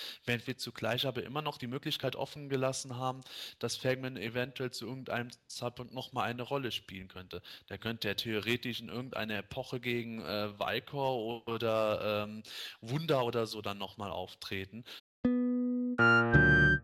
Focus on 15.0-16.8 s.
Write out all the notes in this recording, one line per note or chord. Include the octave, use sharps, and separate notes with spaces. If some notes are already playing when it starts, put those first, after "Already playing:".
B3
A#2 F6
C#2 D3 F#3 G6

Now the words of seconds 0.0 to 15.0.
während wir zugleich aber immer noch die Möglichkeit offen gelassen haben, dass Fangman eventuell zu irgendeinem Zeitpunkt nochmal eine Rolle spielen könnte. Der könnte ja theoretisch in irgendeiner Epoche gegen äh, Valkor oder ähm, Wunder oder so dann nochmal auftreten.